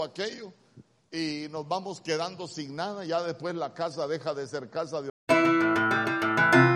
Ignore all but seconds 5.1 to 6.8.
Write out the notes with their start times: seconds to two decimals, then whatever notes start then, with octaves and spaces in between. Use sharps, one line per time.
5.29 E3 E4
5.45 E3
5.60 A2
5.76 A2
5.91 G3
6.07 G3
6.22 A2
6.37 E3
6.52 C3 F4